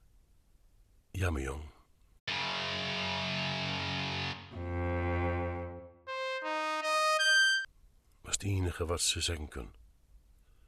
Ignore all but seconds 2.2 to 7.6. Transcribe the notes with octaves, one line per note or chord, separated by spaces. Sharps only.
F#2 C#3
F2
C5
D#4
D#5
G6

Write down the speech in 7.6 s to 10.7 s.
Was het enige wat ze zeggen kunnen.